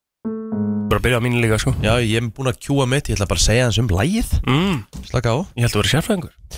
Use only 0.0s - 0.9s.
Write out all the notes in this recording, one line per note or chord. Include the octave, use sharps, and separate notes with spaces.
A3
G#2